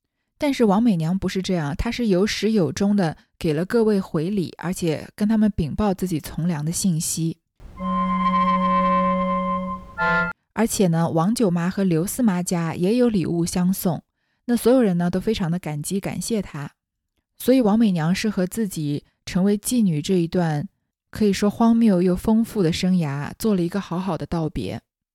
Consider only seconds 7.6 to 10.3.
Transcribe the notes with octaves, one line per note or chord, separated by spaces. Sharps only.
F#3 C6
E3 F3 E5 A5 C6 F6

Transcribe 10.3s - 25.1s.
而且呢，王九妈和刘四妈家也有礼物相送。那所有人呢都非常的感激感谢她，所以王美娘是和自己成为妓女这一段可以说荒谬又丰富的生涯做了一个好好的道别。